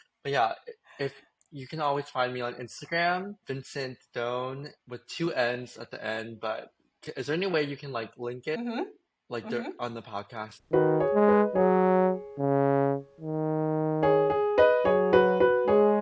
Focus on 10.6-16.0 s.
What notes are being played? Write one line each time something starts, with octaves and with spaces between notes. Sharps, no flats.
D#3 F#4 B4
G#4 C#5
G#3
B4 D#5
F#3 G#4 C#5
C#3
D#3
G#4 C#5
G#4
B4 D#5
F#3 G#4 C#5
F#4 B4
F#4 B4
G#3 G#4 C#5